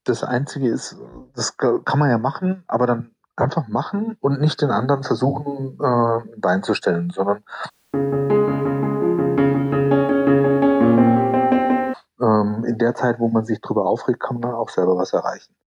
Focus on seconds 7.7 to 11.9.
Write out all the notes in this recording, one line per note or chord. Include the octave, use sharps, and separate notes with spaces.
C#3
C#3
G#3
C#3
C#3
G#3
F3
C#3
C#3
C#3
C#3
C#4
C#4
C#3
C#4
C#4
A#2
C4
G4
C4
C4
C4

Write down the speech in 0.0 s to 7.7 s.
Das Einzige ist, das kann man ja machen, aber dann einfach machen und nicht den anderen versuchen, äh, ein Bein zu stellen, sondern